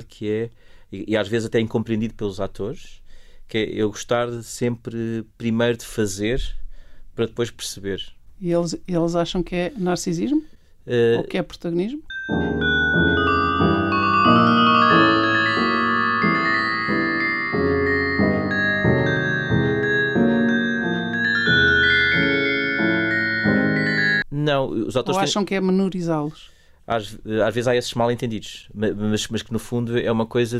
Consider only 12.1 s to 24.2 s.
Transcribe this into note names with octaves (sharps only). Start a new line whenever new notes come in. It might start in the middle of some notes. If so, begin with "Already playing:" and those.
Already playing: G6
D#2 C#3 F3 A#3 D4
F#6
F2 C#3 E3 A3
D#6
D6
G2 E3 G3
C#6
D6
D6
A#2 F3 A#3 D#4 D#6
E6
F6
D#6
C#6
D6
G#6
A2 E3 A3 C#4 E4 A6
G#6
A6
B6
A2 F#3 A#3
A2 E3 G3 C4 C7
A6
A#6
B6
D3 G3 B3 E4
C7
F2 C#3 F#3
A#6
G2 D3 G3 B3 D#4
G#6
C3 D#3 F#3 A3
G6
G#6
C3 E3 G#3
G#6
D3 F#3 A#3
G6
A2 F3 A#3
G#6
A6
F6
E2 C3 E3 G#3 F#6
G6
F6
B6
C7
C7
C#3 E3 A3 C#4 C#7
C#7
C#7
C7
A2 F3 A3 C#4 E4
A#6
G#2 D#3 G3 C4
B6
A6
G#6